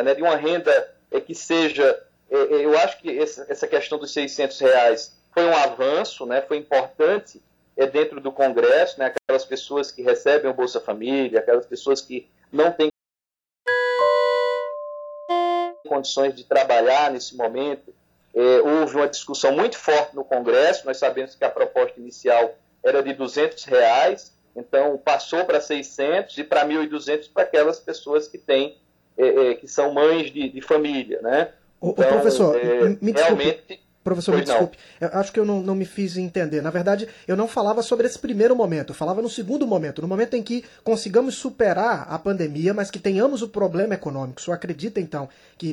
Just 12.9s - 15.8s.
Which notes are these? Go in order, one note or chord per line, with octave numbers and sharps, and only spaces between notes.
B4 G#6
D5 C6
F4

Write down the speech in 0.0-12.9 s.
né, de uma renda é, que seja. É, é eu acho que essa questão dos 600 reais foi um avanço, né, foi importante é, dentro do Congresso, né, aquelas pessoas que recebem o Bolsa Família, aquelas pessoas que não têm